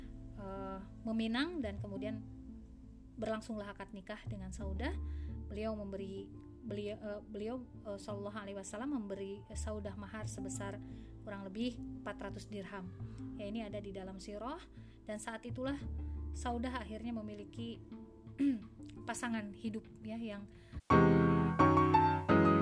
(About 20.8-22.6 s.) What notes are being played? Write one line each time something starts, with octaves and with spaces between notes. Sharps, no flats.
E2 C3 E3 G#3 C#6
F#2 D#3 F#3 C#6
C#6
A5
F#2 E3 G#3 D#6
D#6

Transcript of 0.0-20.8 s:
eh, meminang dan kemudian berlangsunglah akad nikah dengan Saudah. Beliau memberi beliau uh, beliau uh, Sallallahu Alaihi Wasallam memberi Saudah mahar sebesar kurang lebih 400 dirham. Ya ini ada di dalam sirah. Dan saat itulah Saudah akhirnya memiliki pasangan hidup ya yang